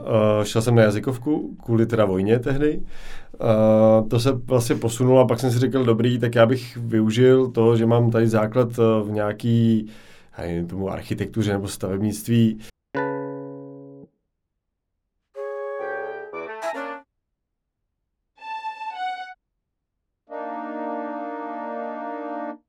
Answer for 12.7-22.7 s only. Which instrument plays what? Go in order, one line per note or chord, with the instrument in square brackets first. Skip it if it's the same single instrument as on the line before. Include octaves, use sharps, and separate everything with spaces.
[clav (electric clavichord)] C#3 B4 A5
[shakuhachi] G#4 [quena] C#5
[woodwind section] D2 G4 G5
[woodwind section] E2 F#4 D6 [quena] D5
[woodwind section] A3 [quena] A5
[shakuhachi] E5 [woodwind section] G#5 A#5
[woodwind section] A#3 D4 [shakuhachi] C#4
[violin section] A5
F#5
[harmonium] A#3 D4 D#4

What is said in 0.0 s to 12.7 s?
uh, šel jsem na jazykovku kvůli teda vojně tehdy. Uh, to se vlastně posunulo a pak jsem si řekl, dobrý, tak já bych využil to, že mám tady základ v nějaký nevím, tomu architektuře nebo stavebnictví,